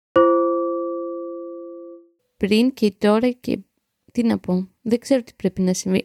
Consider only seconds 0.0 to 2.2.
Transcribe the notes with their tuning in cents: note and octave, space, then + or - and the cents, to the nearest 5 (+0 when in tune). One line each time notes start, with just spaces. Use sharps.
F4 -45 C5 +0 D6 -25